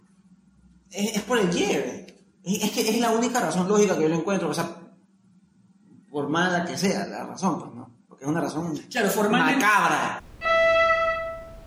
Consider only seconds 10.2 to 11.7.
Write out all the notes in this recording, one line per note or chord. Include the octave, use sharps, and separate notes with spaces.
E5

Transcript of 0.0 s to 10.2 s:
es, es por el lleve. Es que es la única razón lógica que yo encuentro. O sea, por mala que sea la razón, pues, ¿no? Porque es una razón claro, formalmente, macabra.